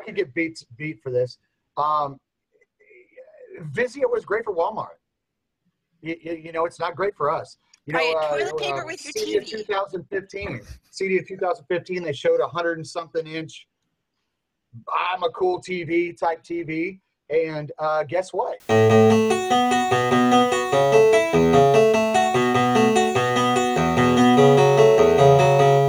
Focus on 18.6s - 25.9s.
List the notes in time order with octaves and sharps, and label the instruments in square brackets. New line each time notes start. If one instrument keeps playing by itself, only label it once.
[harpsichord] A2
A2
A3
F#4
B3
F#4
B2
B2
B3
F#4
C#3
A3
E4
E2
C#3
A3
A3
F#4
B2
B2
A3
F#4
B2
B3
F#4
E2
B2
B3
C#3
F#3
A3
E2
C#3
F#3
C#3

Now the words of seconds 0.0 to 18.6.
could get beat beat for this. Um, Vizio was great for Walmart. You, you, you know, it's not great for us. You know, Right, uh, toilet paper with your CD of 2015. CD of 2015. They showed a hundred and something inch. I'm a cool TV type TV. And uh, guess what?